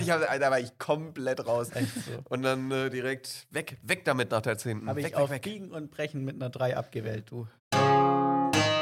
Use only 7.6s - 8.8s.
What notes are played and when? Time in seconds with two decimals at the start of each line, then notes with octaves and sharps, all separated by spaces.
7.72 C#3 F3
8.53 D#3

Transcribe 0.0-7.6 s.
Ich hab, da war ich komplett raus. Echt so. Und dann äh, direkt weg, weg damit nach der 10. Habe weg, ich weg, auf weg. Biegen und Brechen mit einer 3 abgewählt, du.